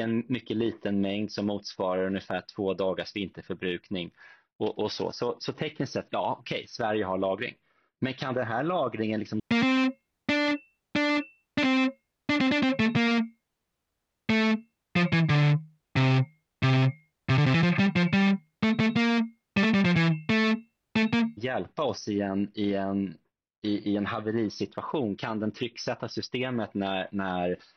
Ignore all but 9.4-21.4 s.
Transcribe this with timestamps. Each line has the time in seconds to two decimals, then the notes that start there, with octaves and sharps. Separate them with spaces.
9.51 A#3
9.63 C4
10.29 D4
10.96 D4
11.58 D4
11.63 C4
12.30 D4
12.41 C4
12.52 D4
12.63 C4
12.80 A3
12.96 A#3
14.30 A3
14.96 F3
15.13 E3
15.29 D3
15.96 C3
16.63 C3
17.29 C3
17.38 D3
17.46 C3
17.54 E3
17.63 F3
17.79 G3
17.96 F3
18.13 G3
18.63 A3
18.80 A3
18.96 A#3
19.57 G3
19.63 A3
19.74 G3
19.85 F3
19.96 E3
20.30 A3
20.96 A3
21.13 A#3